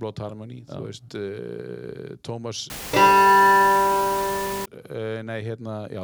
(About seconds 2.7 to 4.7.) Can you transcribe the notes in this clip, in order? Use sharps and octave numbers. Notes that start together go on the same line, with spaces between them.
G3 D4